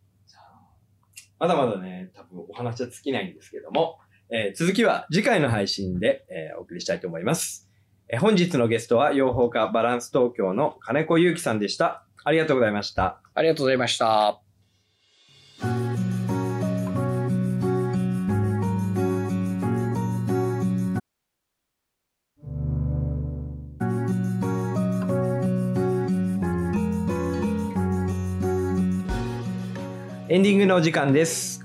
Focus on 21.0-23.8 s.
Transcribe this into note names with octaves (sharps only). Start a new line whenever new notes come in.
D2 B2 D3